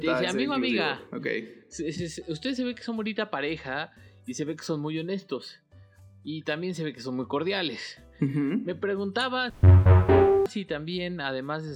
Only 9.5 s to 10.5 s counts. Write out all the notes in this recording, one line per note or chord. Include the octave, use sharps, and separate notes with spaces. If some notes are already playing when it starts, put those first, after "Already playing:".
F#2
F#2
F#2 G4